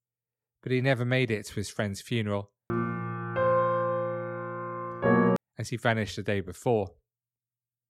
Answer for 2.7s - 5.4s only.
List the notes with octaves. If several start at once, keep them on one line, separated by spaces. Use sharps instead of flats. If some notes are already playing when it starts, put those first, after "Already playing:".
Already playing: A#2 F3
C5
B2 F#3 A#3 C#5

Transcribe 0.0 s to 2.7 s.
But he never made it to his friend's funeral,